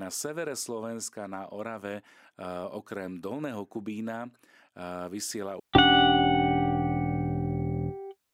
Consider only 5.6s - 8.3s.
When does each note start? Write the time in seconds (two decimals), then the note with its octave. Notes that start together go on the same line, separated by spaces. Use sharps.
5.75 E1 C#4 D4 G4 F#5